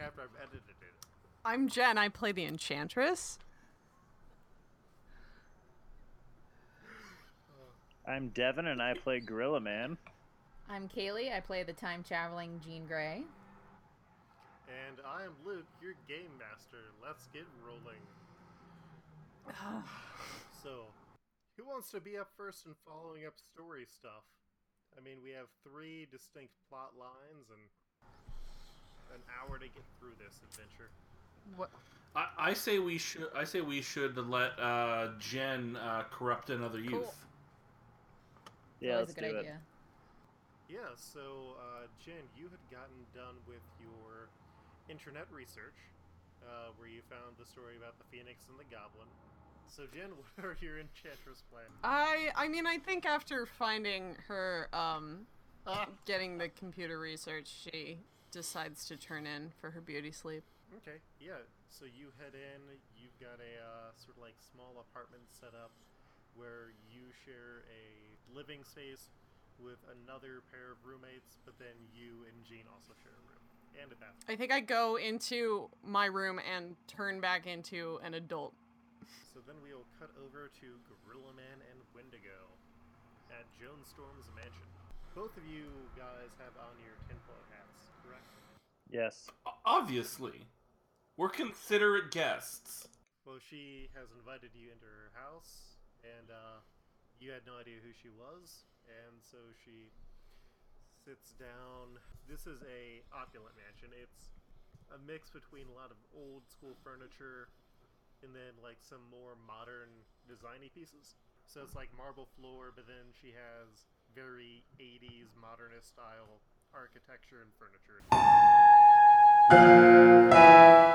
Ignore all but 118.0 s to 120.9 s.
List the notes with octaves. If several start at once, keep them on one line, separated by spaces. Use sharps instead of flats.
G#5 A5
A#2 F3 F5 F#6
E3 E5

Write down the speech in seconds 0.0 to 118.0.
after I've edited it. I'm Jen. I play the Enchantress. I'm Devin, and I play Gorilla Man. I'm Kaylee. I play the time traveling Jean Grey. And I am Luke, your game master. Let's get rolling. so, who wants to be up first in following up story stuff? I mean, we have three distinct plot lines and an hour to get through this adventure. What? I, I say we should. I say we should let uh, Jen uh, corrupt another youth. Yeah, Always let's a good do idea. Yeah, so, uh, Jen, you had gotten done with your internet research, uh, where you found the story about the Phoenix and the Goblin. So, Jen, what are your enchantress plans? I I mean I think after finding her um Ah, getting the computer research she decides to turn in for her beauty sleep. Okay, yeah. So you head in. You've got a uh, sort of like small apartment set up where you share a living space with another pair of roommates, but then you and Jean also share a room and a bathroom. I think I go into my room and turn back into an adult. So then we will cut over to Gorilla Man and Wendigo at Joan Storm's mansion. Both of you guys have on your tinfoil hats, correct? Yes. O- Obviously, we're considerate guests. Well, she has invited you into her house, and uh, you had no idea who she was, and so she sits down. This is a opulent mansion. It's a mix between a lot of old school furniture and then like some more modern designy pieces. So it's like marble floor, but then she has very 80s modernist style architecture and furniture